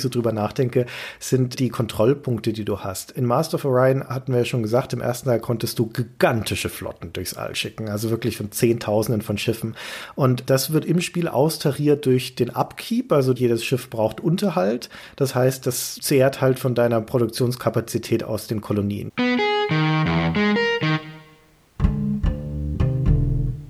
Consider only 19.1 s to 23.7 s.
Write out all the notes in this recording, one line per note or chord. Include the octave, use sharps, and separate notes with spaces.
B3
G#4
D#3
E2
G#3
A#4
D#3
D3 G#3
D2 D3
C3 D#3
E1 D3